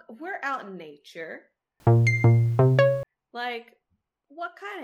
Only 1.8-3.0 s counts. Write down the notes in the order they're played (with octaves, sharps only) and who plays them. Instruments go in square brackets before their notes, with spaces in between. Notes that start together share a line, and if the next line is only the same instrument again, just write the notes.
[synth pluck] A#2
C7
A#2
C3
C#5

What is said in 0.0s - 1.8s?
We're out in nature.